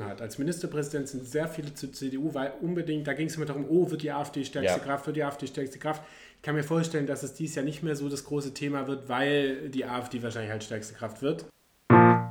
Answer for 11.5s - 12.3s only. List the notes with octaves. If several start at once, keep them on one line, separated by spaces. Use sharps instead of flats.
A#2 F3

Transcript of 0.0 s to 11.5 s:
hat. Als Ministerpräsident sind sehr viele zur CDU, weil unbedingt, da ging es immer darum, oh, wird die AfD stärkste ja. Kraft, wird die AfD stärkste Kraft. Ich kann mir vorstellen, dass es dies Jahr nicht mehr so das große Thema wird, weil die AfD wahrscheinlich halt stärkste Kraft wird.